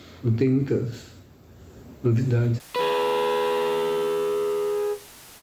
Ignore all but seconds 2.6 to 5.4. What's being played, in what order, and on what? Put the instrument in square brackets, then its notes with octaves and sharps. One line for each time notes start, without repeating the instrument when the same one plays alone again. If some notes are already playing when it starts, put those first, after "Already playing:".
[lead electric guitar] G#4 B4